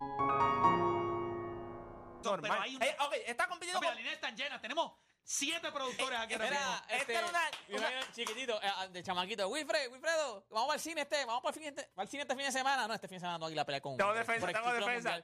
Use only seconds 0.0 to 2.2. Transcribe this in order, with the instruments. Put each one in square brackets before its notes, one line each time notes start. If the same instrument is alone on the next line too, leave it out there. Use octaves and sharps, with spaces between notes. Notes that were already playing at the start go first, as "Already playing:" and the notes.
Already playing: [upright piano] C#3 G#5 B5
C#3 C#6
D#6
A#5 C#6
F3 A#5 C#6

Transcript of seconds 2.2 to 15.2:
razón, pero normal. hay un- Eh, ok, está compitiendo Papi, las con... líneas están llenas. Tenemos siete productores aquí ahora mismo. Mira, Esta este, era una- chiquitito, eh, de chamaquito. Wilfred, Wilfredo, vamos el cine este, vamos para el, fin este, para el cine este fin de semana. No, este fin de semana no aquí la pelea con. Tengo por- defensa, tengo defensa, mundial.